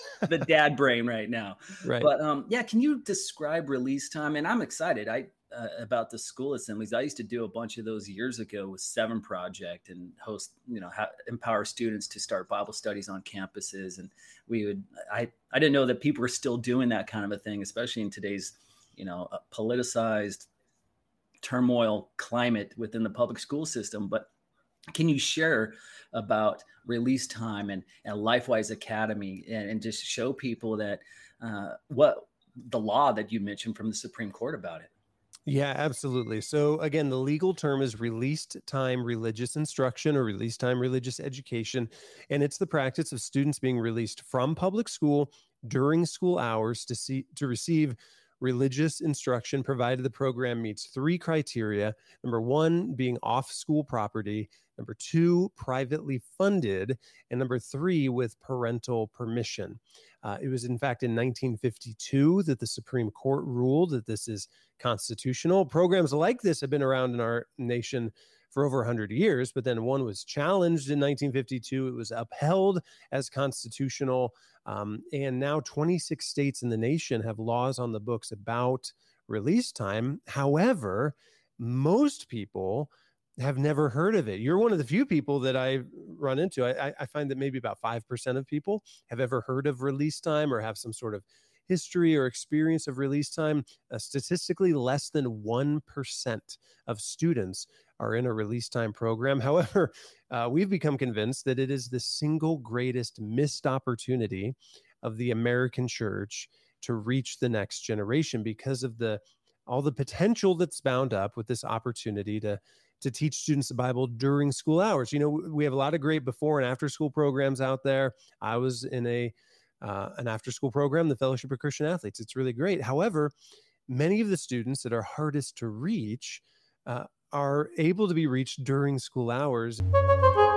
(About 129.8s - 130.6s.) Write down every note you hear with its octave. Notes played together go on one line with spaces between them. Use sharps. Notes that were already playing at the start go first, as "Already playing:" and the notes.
Already playing: F#2
C#5
C#5
C5
G#4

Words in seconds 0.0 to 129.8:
the dad brain right now. Right. But um, yeah, can you describe release time? And I'm excited. I uh, about the school assemblies. I used to do a bunch of those years ago with Seven Project and host, you know, empower students to start Bible studies on campuses. And we would, I, I didn't know that people were still doing that kind of a thing, especially in today's, you know, uh, politicized turmoil climate within the public school system. But can you share about release time and, and lifewise academy and, and just show people that uh, what the law that you mentioned from the supreme court about it yeah, absolutely. So, again, the legal term is released time religious instruction or release time religious education. And it's the practice of students being released from public school during school hours to see to receive religious instruction provided the program meets three criteria number one being off school property number two privately funded and number three with parental permission. Uh, it was in fact in 1952 that the supreme court ruled that this is constitutional. Programs like this have been around in our nation for over 100 years, but then one was challenged in 1952. It was upheld as constitutional. Um, and now 26 states in the nation have laws on the books about release time. However, most people have never heard of it. You're one of the few people that I run into. I, I find that maybe about 5% of people have ever heard of release time or have some sort of history or experience of release time, uh, statistically less than 1% of students are in a release time program. However, uh, we've become convinced that it is the single greatest missed opportunity of the American church to reach the next generation because of the all the potential that's bound up with this opportunity to to teach students the Bible during school hours. You know, we have a lot of great before and after school programs out there. I was in a uh, an after school program, the Fellowship of Christian Athletes. It's really great. However, many of the students that are hardest to reach uh, are able to be reached during school hours.